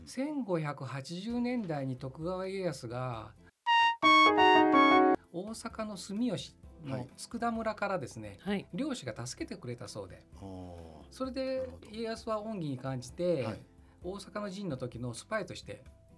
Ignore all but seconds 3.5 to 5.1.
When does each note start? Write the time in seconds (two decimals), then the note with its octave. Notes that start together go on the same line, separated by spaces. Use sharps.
3.67 A#5
4.03 D#4 C#6
4.26 G#4
4.37 F#4 A#5
4.55 D#4
4.73 C#4 C#6
4.91 F#4